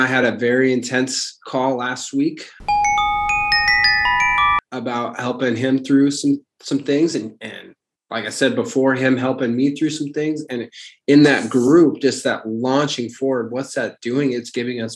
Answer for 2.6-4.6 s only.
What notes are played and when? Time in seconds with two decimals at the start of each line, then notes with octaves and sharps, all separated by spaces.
2.68 G#5
2.85 C#7
2.98 D#6
3.29 D#7
3.52 A#6
3.68 B6
3.84 A6
4.05 B5
4.20 D7
4.38 D6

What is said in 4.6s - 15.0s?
about helping him through some some things and and like I said before, him helping me through some things. And in that group, just that launching forward, what's that doing? It's giving us